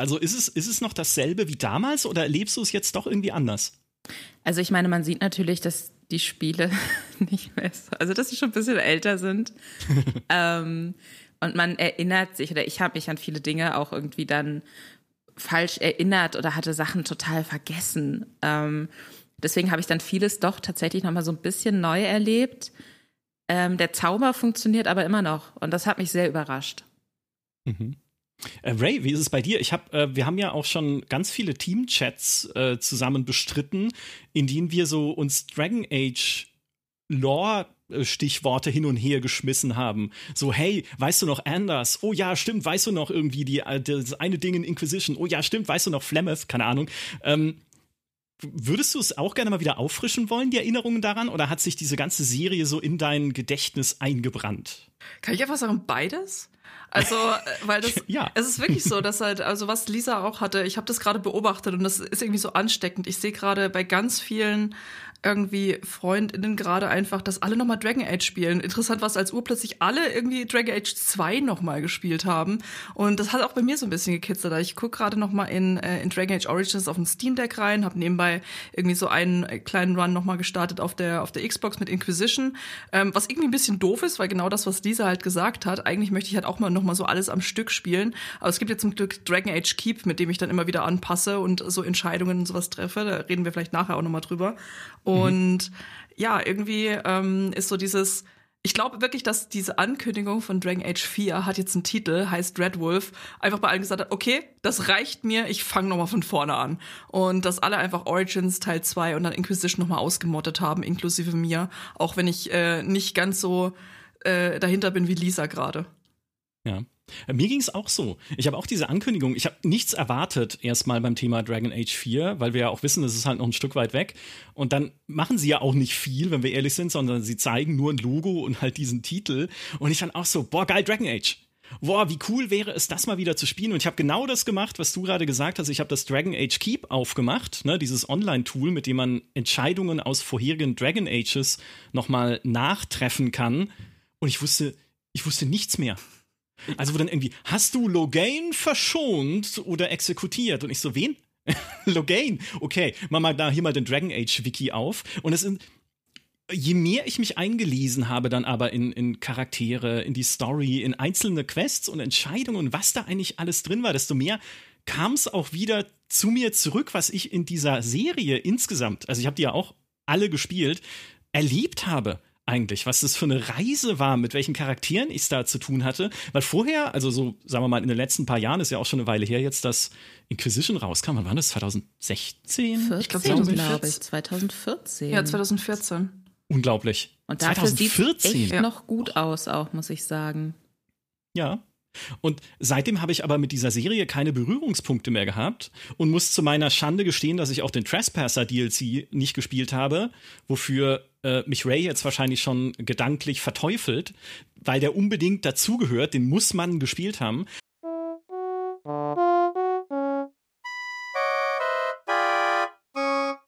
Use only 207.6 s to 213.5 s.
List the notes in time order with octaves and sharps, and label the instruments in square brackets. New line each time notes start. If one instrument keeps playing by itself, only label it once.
[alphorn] E4
F#4
D3
F4
F#4
C#4
[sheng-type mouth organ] B5
C#5 D#5 F#5 D6
B4 C5 D#5 E5
F4 G#4 D5 G5 G#5 B5
C#4 C#6 D#6